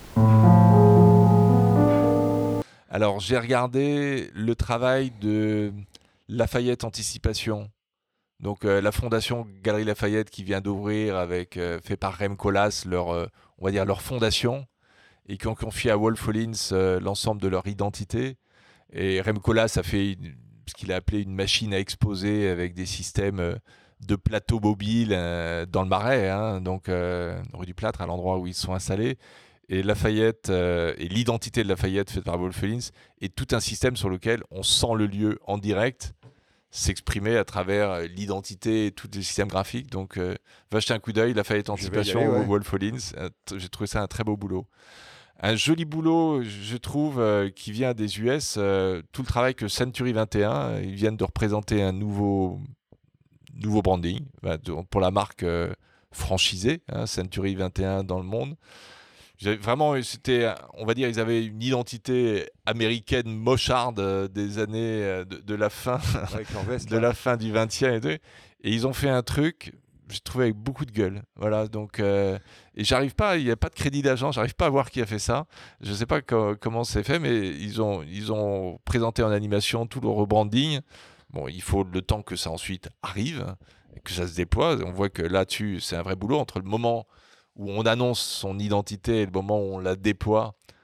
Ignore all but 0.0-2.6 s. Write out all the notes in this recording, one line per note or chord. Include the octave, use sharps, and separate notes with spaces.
A2
F3
G#3
F3
G#3
B3
D4
A#3
A#3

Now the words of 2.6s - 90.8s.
Alors, j'ai regardé le travail de Lafayette Anticipation donc euh, la fondation Galerie Lafayette qui vient d'ouvrir avec euh, fait par Rem Koolhaas leur euh, on va dire leur fondation et qui ont confié à Wolf Hollins l'ensemble de leur identité. Et Rem Koolhaas a fait ce qu'il a appelé une machine à exposer avec des systèmes de plateaux mobiles dans le Marais hein, donc rue du Plâtre à l'endroit où ils sont installés. Et Lafayette et l'identité de Lafayette faite par Wolf Hollins est tout un système sur lequel on sent le lieu en direct s'exprimer à travers euh, l'identité et tous les systèmes graphiques. Donc, euh, va jeter un coup d'œil, Lafayette Anticipation ou Wolf Hollins. Euh, j'ai trouvé ça un très beau boulot. Un joli boulot, je trouve, qui vient des US. tout le travail que Century 21, ils viennent de représenter un nouveau, nouveau branding pour la marque franchisée, hein, Century 21 dans le monde vraiment, c'était, on va dire, ils avaient une identité américaine mocharde euh, des années euh, de, la fin, de la fin du 20e et, et ils ont fait un truc, j'ai trouvé avec beaucoup de gueule. Voilà, donc euh, et j'arrive pas, il n'y a pas de crédit d'agent, j'arrive pas à voir qui a fait ça. Je sais pas comment c'est fait, mais ils ont ils ont présenté en animation tout le rebranding. Bon, il faut le temps que ça ensuite arrive, que ça se déploie. On voit que là-dessus, c'est un vrai boulot entre le moment où on annonce son identité et le moment où on la déploie,